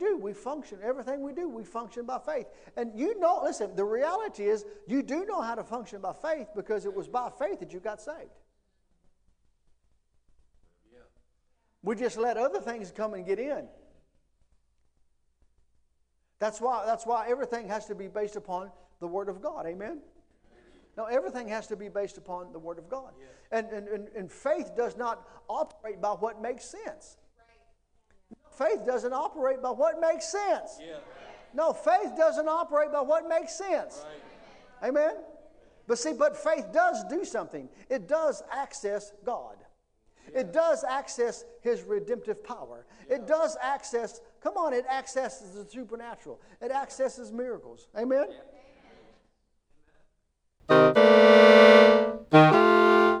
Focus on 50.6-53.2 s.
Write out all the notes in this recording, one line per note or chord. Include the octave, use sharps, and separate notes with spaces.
C3 D#3 D#5
A3 A#3 B4 D5
D#3
A3 F4 G4